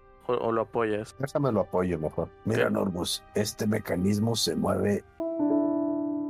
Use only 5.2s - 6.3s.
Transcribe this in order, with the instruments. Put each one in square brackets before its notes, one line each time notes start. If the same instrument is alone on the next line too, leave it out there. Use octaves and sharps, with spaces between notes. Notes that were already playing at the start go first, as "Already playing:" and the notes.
Already playing: [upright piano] E4
D4
E4